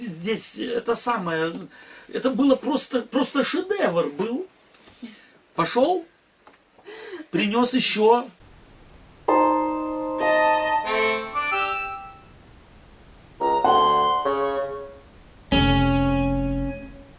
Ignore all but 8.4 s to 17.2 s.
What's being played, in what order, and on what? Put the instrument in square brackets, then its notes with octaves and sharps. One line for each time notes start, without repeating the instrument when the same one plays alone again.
[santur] D#4 C5 A5
[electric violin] D#5 [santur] F5 [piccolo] A5
[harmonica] A3 C4
D4 D6
G4 E6
[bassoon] C#2 [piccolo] A#5
[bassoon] D2 [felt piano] F#5 [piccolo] C6
[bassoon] C#3 [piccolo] C#6
[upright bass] F1 [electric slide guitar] C#4